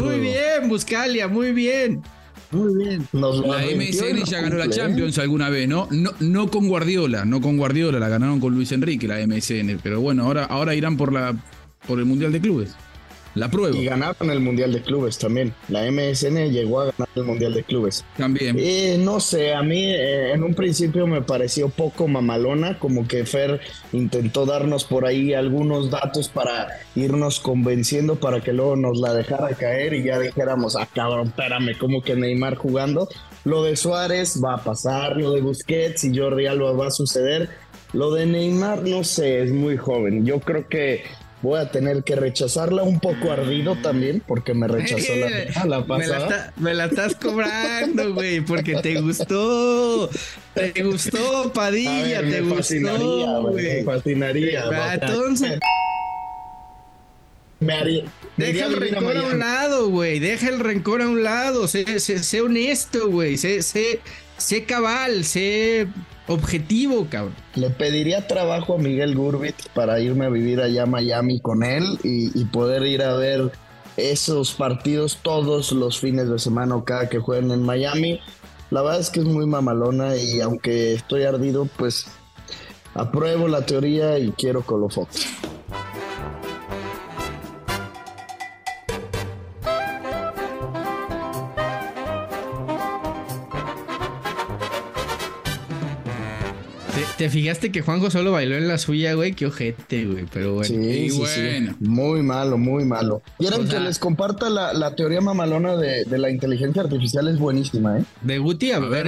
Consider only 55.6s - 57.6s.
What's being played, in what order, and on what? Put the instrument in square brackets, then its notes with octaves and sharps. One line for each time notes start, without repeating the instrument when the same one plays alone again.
[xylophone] F#5 A5 A#5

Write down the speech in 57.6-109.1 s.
me haría- Deja el iría a a rencor a un lado, güey. Deja el rencor a un lado. Sé, sé- sé honesto, güey. Sé, sé, sé cabal, sé objetivo, cabrón. Le pediría trabajo a Miguel Gurbit para irme a vivir allá a Miami con él y, poder ir a ver esos partidos todos los fines de semana o cada que jueguen en Miami. La verdad es que es muy mamalona y aunque estoy ardido, pues apruebo la teoría y quiero Colofox. ¿Te, te fijaste que Juanjo solo bailó en la suya, güey? Qué ojete, güey. Pero bueno. Sí, bueno. sí. Muy malo, muy malo. ¿Quieren O que les comparta la, la teoría mamalona de, de la inteligencia artificial? Es buenísima, ¿eh? De Guti, a, ver,